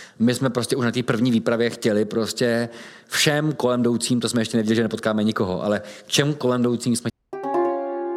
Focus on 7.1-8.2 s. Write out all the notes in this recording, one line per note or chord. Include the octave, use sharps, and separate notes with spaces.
G4
C#4
F4
C#5